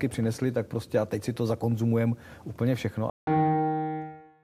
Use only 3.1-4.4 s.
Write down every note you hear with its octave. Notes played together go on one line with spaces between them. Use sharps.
D#3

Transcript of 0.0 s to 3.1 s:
přinesli, tak prostě a teď si to zakonzumujeme úplně všechno.